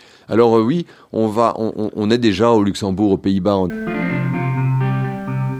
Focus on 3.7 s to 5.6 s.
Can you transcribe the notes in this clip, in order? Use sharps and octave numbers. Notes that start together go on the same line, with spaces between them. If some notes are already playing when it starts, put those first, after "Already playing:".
Already playing: A3
F3 F4
D4
C4
C3 D4
C3 F4
C3
G3 G4
G3
C3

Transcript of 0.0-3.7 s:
Alors euh, oui, on va, on, on- on est déjà au Luxembourg, aux Pays-Bas, en